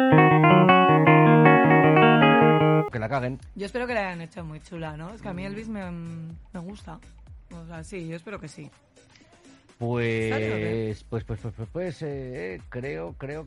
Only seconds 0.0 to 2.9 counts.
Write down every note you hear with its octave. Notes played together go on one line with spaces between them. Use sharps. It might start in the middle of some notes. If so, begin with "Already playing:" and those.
Already playing: C4
D#3
F#4
D#3
F4
F#3
C#4 F#4
D#3
D#3 F4
A#3
C#4 F#4
D#3
F#4
D#3
F#4
A#3
C#4 G#4
D#3
D#3